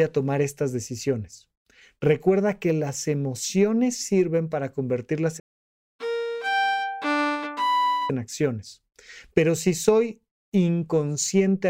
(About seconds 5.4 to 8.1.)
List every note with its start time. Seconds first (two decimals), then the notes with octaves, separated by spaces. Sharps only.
6.00 A#4
6.43 G5
7.02 D4
7.57 B5